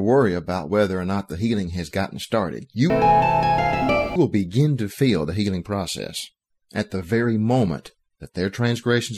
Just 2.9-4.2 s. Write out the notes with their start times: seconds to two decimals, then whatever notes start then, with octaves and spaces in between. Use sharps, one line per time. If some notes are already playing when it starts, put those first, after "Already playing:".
Already playing: C3 E3 A3 C4
3.02 G#5
3.22 A5
3.43 G#5
3.58 F5
3.73 E5
3.89 D5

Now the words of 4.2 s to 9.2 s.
will begin to feel the healing process at the very moment that their transgressions